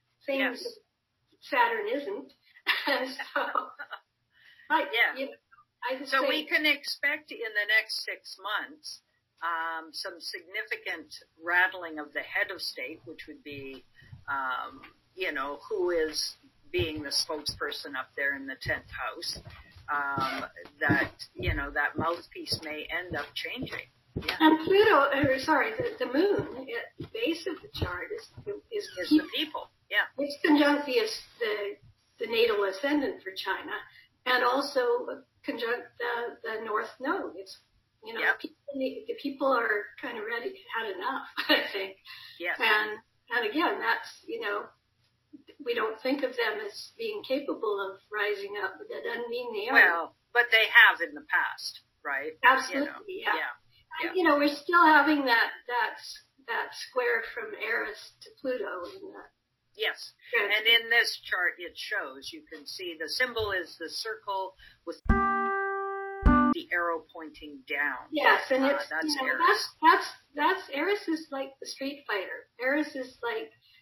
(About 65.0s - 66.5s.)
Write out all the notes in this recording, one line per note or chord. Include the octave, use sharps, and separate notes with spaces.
A#3 G4
B3 D4